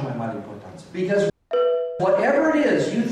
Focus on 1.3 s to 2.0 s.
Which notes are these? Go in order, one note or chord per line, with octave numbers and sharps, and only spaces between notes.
B4 E5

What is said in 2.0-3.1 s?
whatever it is you